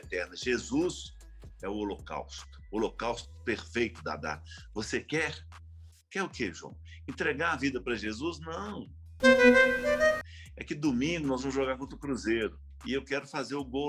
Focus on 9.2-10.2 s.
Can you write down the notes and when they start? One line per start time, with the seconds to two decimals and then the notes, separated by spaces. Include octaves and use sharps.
9.22 B3 C5
9.38 B3 B4
9.53 C5
9.84 D5
9.99 D#5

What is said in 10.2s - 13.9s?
É que domingo nós vamos jogar contra o Cruzeiro e eu quero fazer o gol